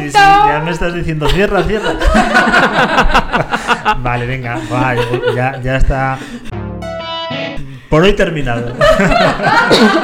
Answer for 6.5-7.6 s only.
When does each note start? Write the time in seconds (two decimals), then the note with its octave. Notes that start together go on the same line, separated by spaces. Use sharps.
6.51 C2 G#2 F3
6.82 E5 F#5
7.01 E4
7.31 D#3 B3 C#4